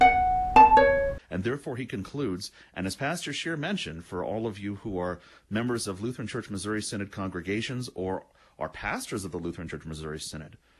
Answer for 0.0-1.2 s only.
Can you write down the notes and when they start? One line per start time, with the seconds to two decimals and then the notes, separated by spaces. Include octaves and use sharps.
0.01 F#5
0.56 A5
0.77 C#5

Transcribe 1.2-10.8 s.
And therefore he concludes, and as Pastor Scheer mentioned, for all of you who are members of Lutheran Church Missouri Synod congregations or are pastors of the Lutheran Church Missouri Synod,